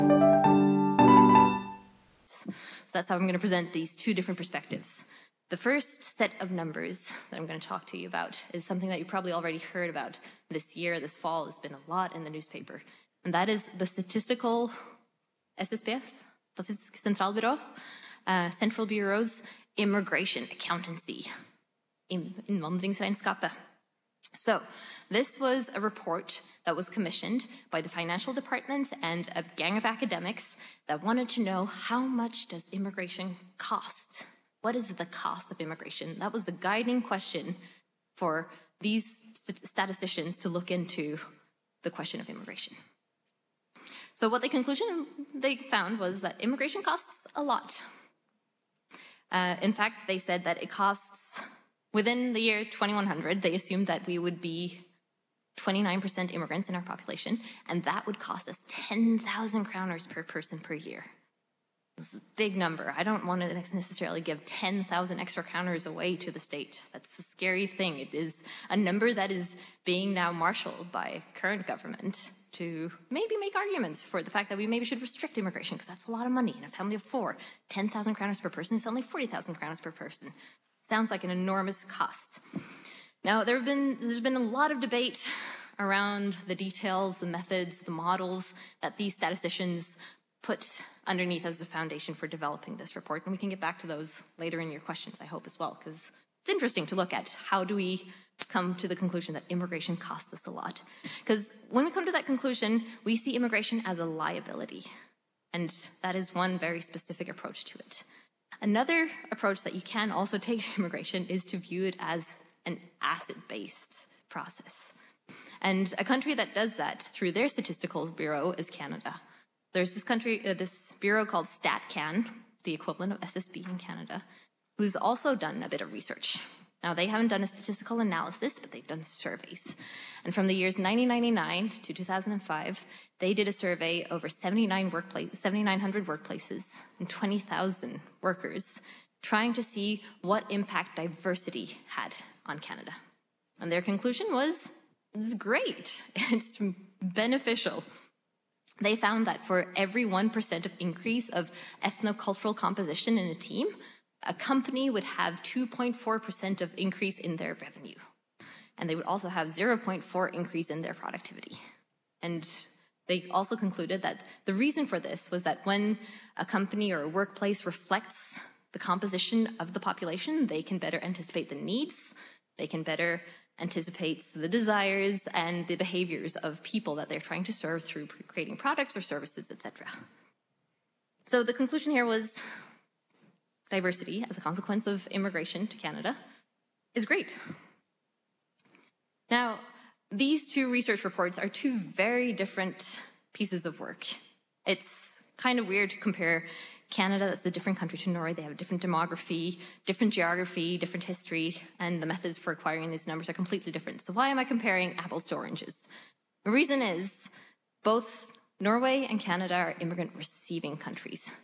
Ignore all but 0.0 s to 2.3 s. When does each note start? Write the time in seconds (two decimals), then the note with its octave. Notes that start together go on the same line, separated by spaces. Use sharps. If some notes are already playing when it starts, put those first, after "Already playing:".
Already playing: D3 G3 D4 G5
0.10 D5
0.21 E5
0.33 G5
0.44 D3 G3 D4 A5
0.98 B2 G3 B3 D4 A5
1.08 B5
1.17 A5
1.29 B5
1.35 A5